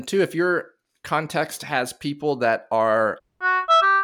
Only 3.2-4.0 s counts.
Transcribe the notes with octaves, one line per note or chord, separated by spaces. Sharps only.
F#4
E5
G4